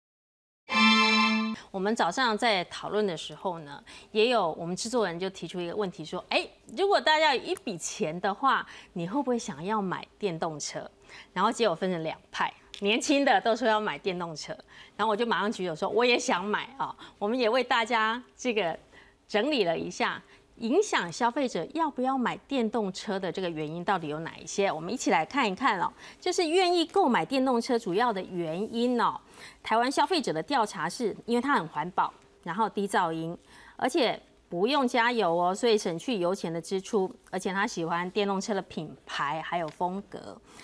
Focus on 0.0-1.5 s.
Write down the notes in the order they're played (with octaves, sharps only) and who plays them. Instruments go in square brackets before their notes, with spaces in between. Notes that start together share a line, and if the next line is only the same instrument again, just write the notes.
[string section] A3 A5 C6 D6 E6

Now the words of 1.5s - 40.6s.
我们早上在讨论的时候呢，也有我们制作人就提出一个问题说：，哎，如果大家有一笔钱的话，你会不会想要买电动车？然后结果分成两派，年轻的都说要买电动车，然后我就马上举手说我也想买啊。我们也为大家这个整理了一下。影响消费者要不要买电动车的这个原因到底有哪一些？我们一起来看一看哦。就是愿意购买电动车主要的原因哦。台湾消费者的调查是因为它很环保，然后低噪音，而且。不用加油哦，所以省去油钱的支出，而且他喜欢电动车的品牌还有风格。